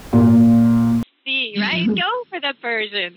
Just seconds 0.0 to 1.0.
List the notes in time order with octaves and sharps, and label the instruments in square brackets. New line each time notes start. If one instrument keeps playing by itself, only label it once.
[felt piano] A#2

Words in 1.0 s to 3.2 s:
see, right? Go for the Persian.